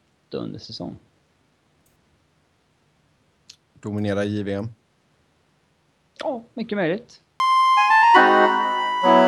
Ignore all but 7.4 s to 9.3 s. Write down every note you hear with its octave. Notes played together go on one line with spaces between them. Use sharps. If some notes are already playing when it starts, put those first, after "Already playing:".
Already playing: C6
G#5
A5
A#5
G#3 C4 D#4 F#4 B5
F#3 B3 E4